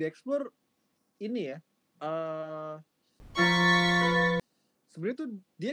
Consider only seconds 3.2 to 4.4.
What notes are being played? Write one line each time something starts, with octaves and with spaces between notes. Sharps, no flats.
F3 F4 A#5 C#6 A6 B6
B4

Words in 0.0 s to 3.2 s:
dieksplor ini ya eh